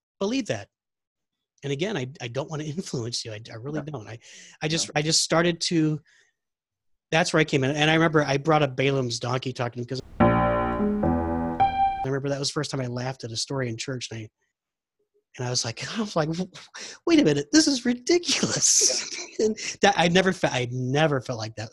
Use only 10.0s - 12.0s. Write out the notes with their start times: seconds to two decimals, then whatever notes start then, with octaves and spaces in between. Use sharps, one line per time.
10.20 A#1
10.79 G#3
11.03 E2
11.60 G5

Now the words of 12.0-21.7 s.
i remember that was the first time i laughed at a story in church and i and I was like, I was like, wait a minute, this is ridiculous. and that I never felt, I never felt like that.